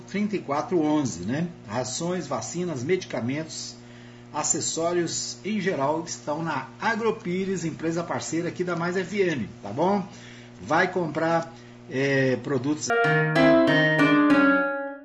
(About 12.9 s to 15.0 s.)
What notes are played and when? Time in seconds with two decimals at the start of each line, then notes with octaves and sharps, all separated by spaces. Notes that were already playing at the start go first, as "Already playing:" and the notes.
Already playing: A#3
13.04 D#3
13.35 C4 E4
13.67 D#3 D#4
13.98 G#3 D4
14.30 F#3 C#4